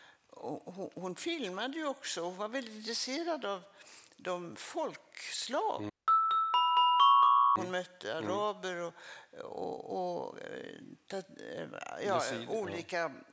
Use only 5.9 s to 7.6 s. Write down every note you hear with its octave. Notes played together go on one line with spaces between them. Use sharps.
E6
E6
B5
B5
C#6
D6